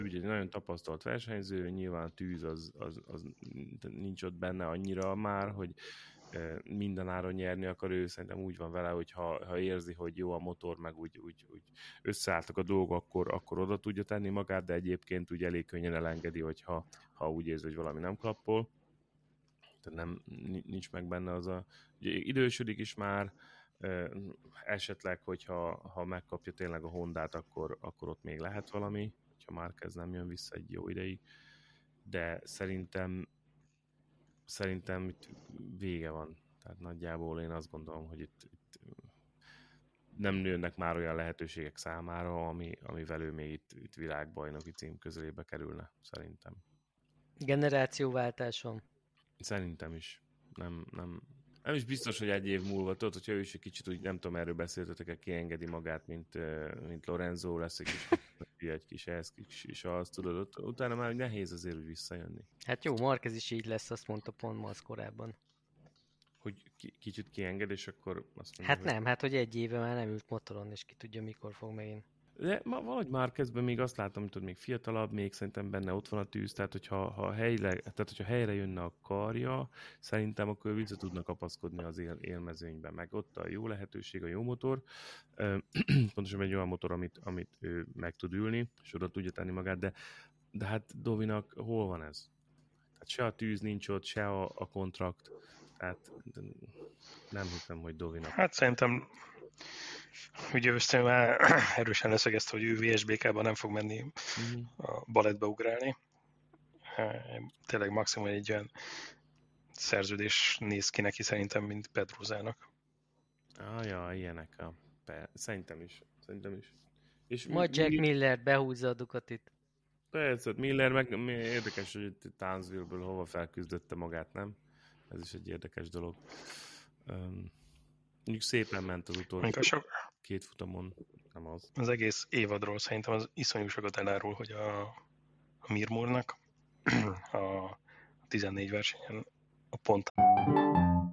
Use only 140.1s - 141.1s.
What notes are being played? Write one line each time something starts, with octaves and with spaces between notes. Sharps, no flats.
G2 F#5
G5
D3 G3
A5
F2 A5